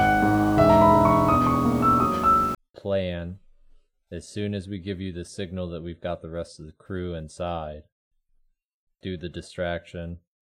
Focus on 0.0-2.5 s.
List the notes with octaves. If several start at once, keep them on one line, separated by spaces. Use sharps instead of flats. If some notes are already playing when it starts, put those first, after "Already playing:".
Already playing: G#1 F#5
G#2
E1 E5
A#5
B5
E1
C#6
E2 D#6
C#6
A#3
E6
F#3 D#6
E6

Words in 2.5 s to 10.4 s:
plan. As soon as we give you the signal that we've got the rest of the crew inside, do the distraction,